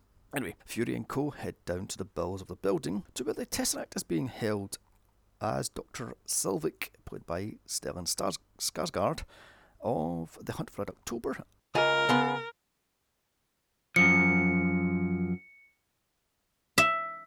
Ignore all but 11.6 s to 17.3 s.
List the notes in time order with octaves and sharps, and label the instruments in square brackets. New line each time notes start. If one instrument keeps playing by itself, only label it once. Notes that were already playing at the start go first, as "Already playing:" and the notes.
[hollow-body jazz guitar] C#2 F4 G#5 [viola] A#4
[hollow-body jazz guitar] C#3 B3 C6
[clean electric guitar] F#2 F3 [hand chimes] C#7
[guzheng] E5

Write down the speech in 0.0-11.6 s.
Anyway, Fury and Co. head down to the bowels of the building to where the Tesseract is being held as Dr. Selvig, played by Stellan Skarsgård, of The Hunt for Red October,